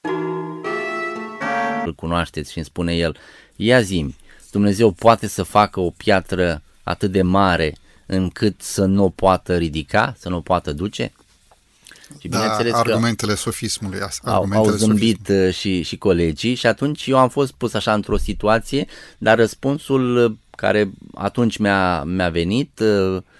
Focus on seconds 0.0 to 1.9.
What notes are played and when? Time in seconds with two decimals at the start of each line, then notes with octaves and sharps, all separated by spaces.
0.05 E3 D#4 F#4 A#4
0.64 A3 F4 G4 G#4 E5
1.16 A3
1.41 D3 D#3 A3 A#3 C#4 G4 C#5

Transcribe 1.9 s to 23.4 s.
îl cunoașteți și îmi spune el, ia zi Dumnezeu poate să facă o piatră atât de mare încât să nu o poată ridica, să nu o poată duce? Și da, bineînțeles argumentele că sofismului. Argumentele au, au zâmbit sofismului. Uh, și, și colegii și atunci eu am fost pus așa într-o situație, dar răspunsul uh, care atunci mi-a, mi-a venit uh,